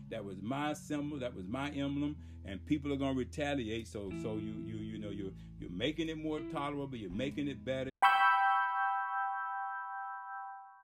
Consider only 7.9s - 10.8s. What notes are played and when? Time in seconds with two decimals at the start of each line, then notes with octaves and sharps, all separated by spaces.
8.02 G5 B5 C#6 E6 G6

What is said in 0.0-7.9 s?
That was my symbol. That was my emblem. And people are going to retaliate. So so you you you know you're you're making it more tolerable. You're making it better.